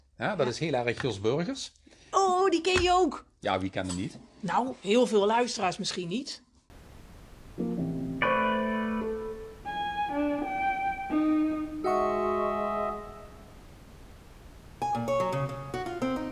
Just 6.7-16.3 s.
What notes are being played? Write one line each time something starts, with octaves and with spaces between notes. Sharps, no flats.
F3 A#3
A1 C3
A3 B4 C5 D5 C#6 G6
A4
G#5
D4
G5
D#4
G#3 F#4 D#5 E5 F#5 C#6
G#5
A#2
C#5
F#3
C#3
C#3
F#4
F4
C4
D#4